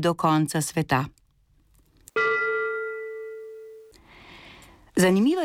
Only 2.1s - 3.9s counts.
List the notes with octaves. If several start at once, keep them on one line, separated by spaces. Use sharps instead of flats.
A4 F6 B6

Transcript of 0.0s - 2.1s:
do konca sveta.